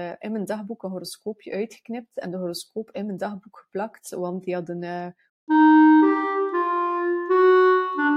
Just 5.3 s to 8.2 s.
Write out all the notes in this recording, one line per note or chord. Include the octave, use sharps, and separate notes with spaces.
D#4
G4
F4
F#4
D4